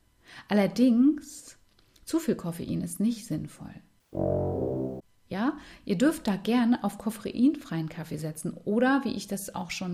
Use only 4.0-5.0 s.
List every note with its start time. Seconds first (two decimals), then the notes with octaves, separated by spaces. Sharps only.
4.13 F#1
4.54 C2